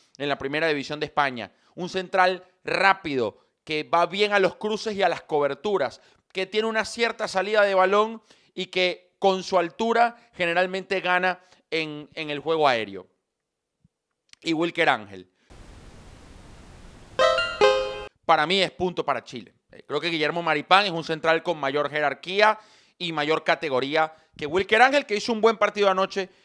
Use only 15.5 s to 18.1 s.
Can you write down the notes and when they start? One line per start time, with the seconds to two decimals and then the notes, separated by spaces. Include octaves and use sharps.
17.19 C5 D#5 E5
17.38 F6
17.61 G#4 C5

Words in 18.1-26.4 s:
para mí es punto para Chile. Creo que Guillermo Maripán es un central con mayor jerarquía y mayor categoría que Wilker Ángel, que hizo un buen partido anoche